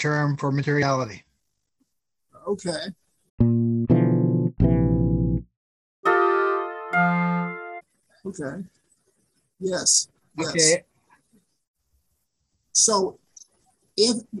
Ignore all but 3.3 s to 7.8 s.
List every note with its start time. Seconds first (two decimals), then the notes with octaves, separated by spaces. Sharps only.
3.40 A#2
3.90 B2 D3 E3 F3
4.60 A#1 C3 E3
6.05 F4 G4 A4 D#5
6.93 F3 F5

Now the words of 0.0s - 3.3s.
term for materiality. Okay.